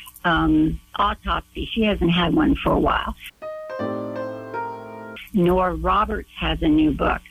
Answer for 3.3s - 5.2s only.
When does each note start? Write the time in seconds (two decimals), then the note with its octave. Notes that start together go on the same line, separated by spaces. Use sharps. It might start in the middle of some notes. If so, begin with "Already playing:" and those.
3.42 D#5
3.70 C5
3.79 A2 A3 C4 D#4 G4 D5
4.16 C5
4.54 A#4